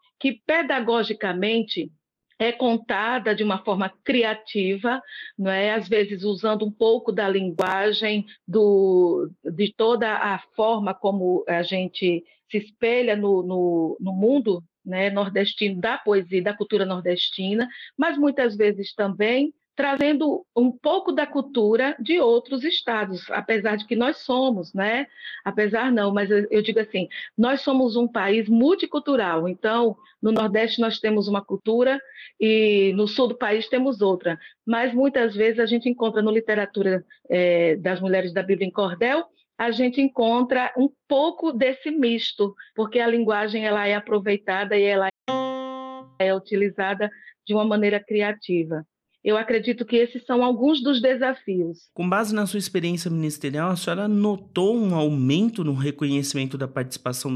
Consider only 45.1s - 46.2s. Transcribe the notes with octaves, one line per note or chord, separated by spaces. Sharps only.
C4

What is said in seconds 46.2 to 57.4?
é utilizada de uma maneira criativa. Eu acredito que esses são alguns dos desafios. Com base na sua experiência ministerial, a senhora notou um aumento no reconhecimento da participação